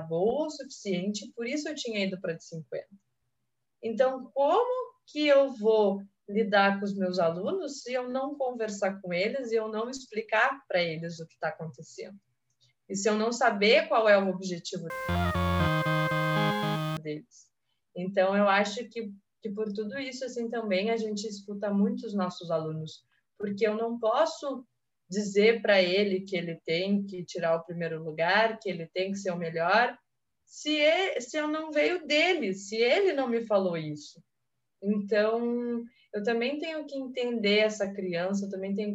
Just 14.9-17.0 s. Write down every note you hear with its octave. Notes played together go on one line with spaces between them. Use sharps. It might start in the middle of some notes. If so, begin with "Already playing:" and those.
Already playing: C5
F2
F5
D#5
F2 C#5
D#3 C5
D#3
D#3
G#3
D#3